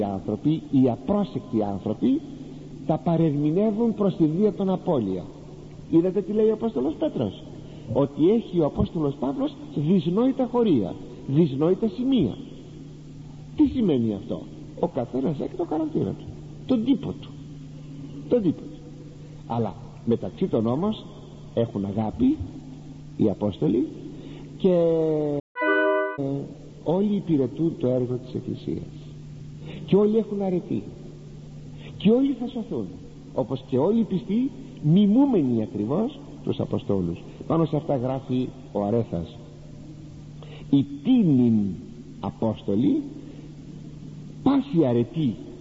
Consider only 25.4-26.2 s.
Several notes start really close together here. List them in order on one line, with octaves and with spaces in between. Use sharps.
B4 D#4 G4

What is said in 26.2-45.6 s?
όλοι υπηρετούν το έργο της Εκκλησίας. Και όλοι έχουν αρετή. Και όλοι θα σωθούν όπως και όλοι οι πιστοί μιμούμενοι ακριβώς τους Αποστόλους. Πάνω σε αυτά γράφει ο Αρέθας η τίμην Απόστολοι πάση αρετή